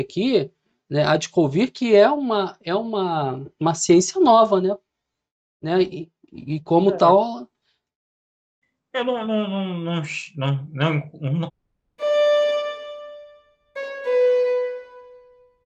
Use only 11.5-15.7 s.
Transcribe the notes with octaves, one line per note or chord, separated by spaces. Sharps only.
D5
C#5
B4